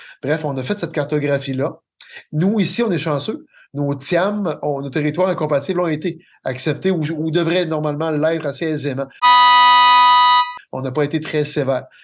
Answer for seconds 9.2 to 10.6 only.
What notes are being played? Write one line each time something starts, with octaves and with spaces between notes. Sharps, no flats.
B5 D#6